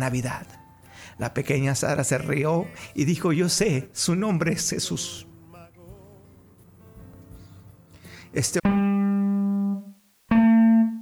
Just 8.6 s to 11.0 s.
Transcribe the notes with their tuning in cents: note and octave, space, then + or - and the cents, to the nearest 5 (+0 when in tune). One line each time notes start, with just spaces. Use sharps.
G3 +30
A3 +45